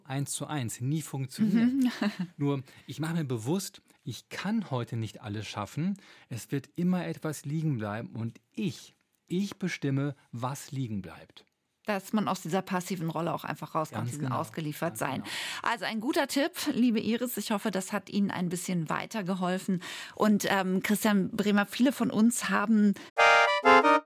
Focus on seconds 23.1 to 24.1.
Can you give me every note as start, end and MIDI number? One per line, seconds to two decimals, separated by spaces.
23.18 23.45 70
23.18 23.45 74
23.18 23.45 75
23.18 23.45 77
23.18 23.45 79
23.18 23.45 80
23.47 23.58 74
23.47 23.58 83
23.65 23.79 60
23.65 23.79 68
23.65 23.79 69
23.65 23.79 77
23.83 23.96 62
23.83 23.96 63
23.83 23.96 70
23.83 23.96 75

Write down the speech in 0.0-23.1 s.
eins zu eins nie funktionieren. Mhm. nur, ich mache mir bewusst, ich kann heute nicht alles schaffen. Es wird immer etwas liegen bleiben und ich ich bestimme, was liegen bleibt dass man aus dieser passiven Rolle auch einfach rauskommt, diesen genau. ausgeliefert Ganz sein. Genau. Also ein guter Tipp, liebe Iris. Ich hoffe, das hat Ihnen ein bisschen weitergeholfen. Und ähm, Christian Bremer, viele von uns haben